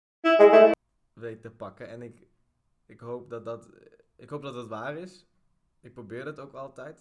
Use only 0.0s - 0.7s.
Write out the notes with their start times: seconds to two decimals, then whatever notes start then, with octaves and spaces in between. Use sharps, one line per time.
0.25 E4
0.40 G#3
0.53 A3 E4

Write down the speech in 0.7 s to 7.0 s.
weet te pakken. En ik, ik, hoop dat dat, ik hoop dat dat waar is. Ik probeer dat ook altijd.